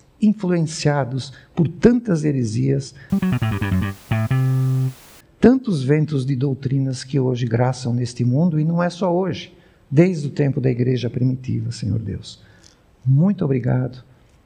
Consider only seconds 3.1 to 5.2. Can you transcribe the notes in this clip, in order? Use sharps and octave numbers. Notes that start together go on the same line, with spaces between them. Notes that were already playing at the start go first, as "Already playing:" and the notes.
G3
F#3
B2
A2
G2
G2
F#2
G2
A2
C3